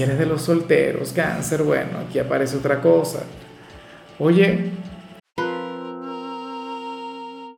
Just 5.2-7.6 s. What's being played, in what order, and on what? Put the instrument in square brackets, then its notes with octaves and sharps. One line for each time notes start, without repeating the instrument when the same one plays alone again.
[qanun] F3 C6 [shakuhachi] C4 [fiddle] A#4 [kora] B4
[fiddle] A#4 A#5